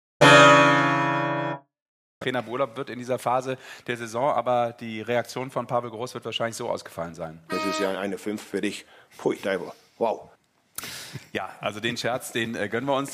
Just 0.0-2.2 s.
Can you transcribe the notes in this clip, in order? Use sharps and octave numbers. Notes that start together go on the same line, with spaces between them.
C#3 E3 D4